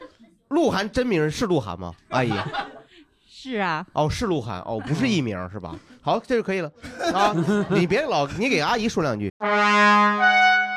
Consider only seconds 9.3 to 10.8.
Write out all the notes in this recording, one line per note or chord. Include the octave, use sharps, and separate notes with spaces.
G#3
F#5